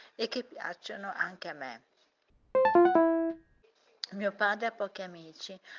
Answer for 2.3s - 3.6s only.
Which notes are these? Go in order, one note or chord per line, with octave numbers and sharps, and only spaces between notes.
C5
A5
F4
F#5
E4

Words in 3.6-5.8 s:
Mio padre ha pochi amici